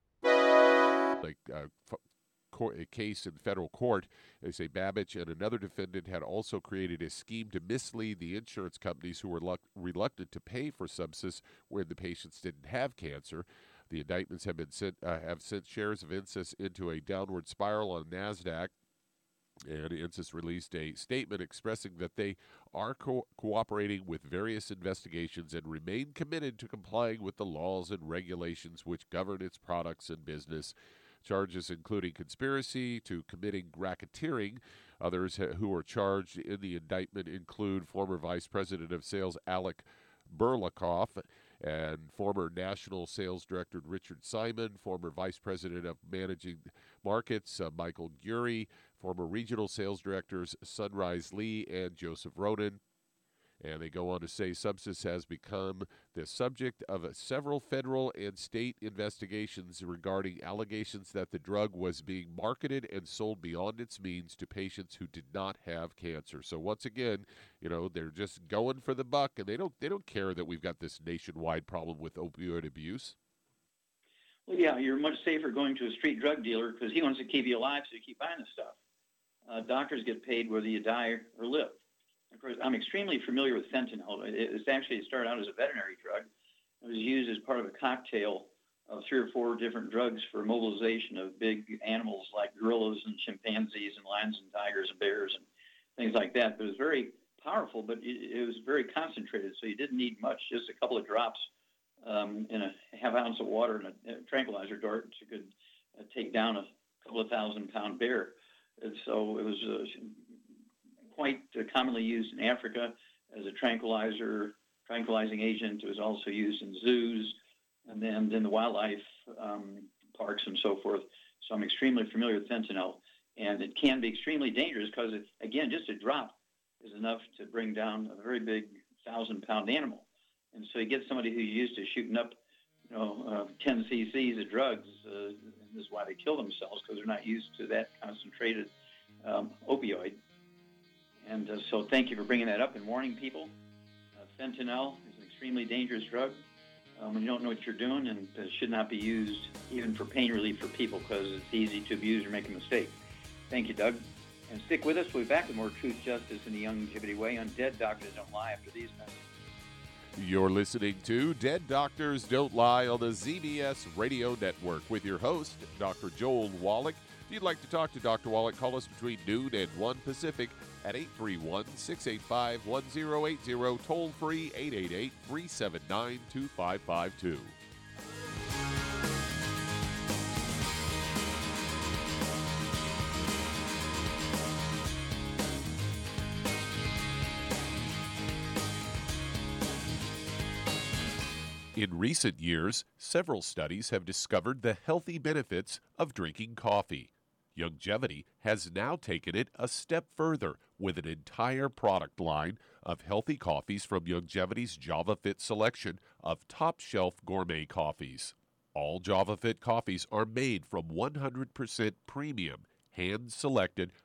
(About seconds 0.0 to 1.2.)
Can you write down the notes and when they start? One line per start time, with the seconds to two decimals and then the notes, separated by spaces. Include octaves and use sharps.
0.24 C#4 E4 F#4 B4 D#5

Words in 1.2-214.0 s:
a, a a case in federal court. They say Babich and another defendant had also created a scheme to mislead the insurance companies who were luck- reluctant to pay for Subsys when the patients didn't have cancer. The indictments have been sent uh, have sent shares of Insys into a downward spiral on Nasdaq. And Insys released a statement expressing that they are co- cooperating with various investigations and remain committed to complying with the laws and regulations which govern its products and business charges including conspiracy to committing racketeering. Others who are charged in the indictment include former Vice President of Sales Alec Burlakoff and former National Sales Director Richard Simon, former Vice President of Managing Markets uh, Michael Gurry, former Regional Sales Directors Sunrise Lee and Joseph Rowan, and they go on to say Subsys has become the subject of several federal and state investigations regarding allegations that the drug was being marketed and sold beyond its means to patients who did not have cancer. So once again, you know, they're just going for the buck and they don't they don't care that we've got this nationwide problem with opioid abuse. Well, yeah, you're much safer going to a street drug dealer because he wants to keep you alive, so you keep buying the stuff. Uh, doctors get paid whether you die or live. Of course, I'm extremely familiar with fentanyl. It, it's actually it started out as a veterinary drug. It was used as part of a cocktail of three or four different drugs for mobilization of big animals like gorillas and chimpanzees and lions and tigers and bears and things like that. But it was very powerful, but it, was very concentrated, so you didn't need much, just a couple of drops um, in a half ounce of water and a, tranquilizer dart could uh, take down a couple of thousand pound bear. And so it was uh, quite commonly used in Africa as a tranquilizer, tranquilizing agent. It was also used in zoos and then in the wildlife um, parks and so forth. So I'm extremely familiar with fentanyl. And it can be extremely dangerous because, again, just a drop is enough to bring down a very big thousand pound animal. And so you get somebody who's used to shooting up, you know, uh, 10 cc's of drugs. Uh, this is why they kill themselves because they're not used to that concentrated um, opioid. And uh, so thank you for bringing that up and warning people. Uh, fentanyl is an extremely dangerous drug. um, when you don't know what you're doing, and it should not be used even for pain relief for people because it's easy to abuse or make a mistake. Thank you, Doug. And stick with us. We'll be back with more truth, justice, and the Youngevity way on Dead Doctors Don't Lie after these messages. You're listening to Dead Doctors Don't Lie on the ZBS Radio Network with your host, Dr. Joel Wallach. You'd like to talk to Dr. Wallach, call us between noon and 1 Pacific at 831 685 1080, toll free 888 379 2552. In recent years, several studies have discovered the healthy benefits of drinking coffee. Youngevity has now taken it a step further with an entire product line of healthy coffees from Youngevity's JavaFit selection of top shelf gourmet coffees. All JavaFit coffees are made from 100% premium, hand selected